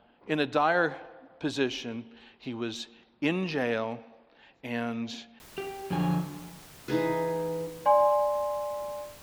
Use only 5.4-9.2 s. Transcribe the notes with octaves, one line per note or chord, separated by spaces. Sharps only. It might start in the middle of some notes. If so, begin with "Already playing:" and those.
G4
F2 D3 F3 F#3 G#5
E3 D#4 G#4 B4
D5 G#5 C6